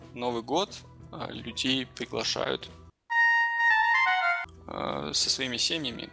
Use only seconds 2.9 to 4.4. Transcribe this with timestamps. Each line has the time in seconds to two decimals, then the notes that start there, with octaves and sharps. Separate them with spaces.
3.11 A#5
3.59 A#5
3.71 A5
3.83 A#5
3.94 C6
4.06 F#5
4.22 F5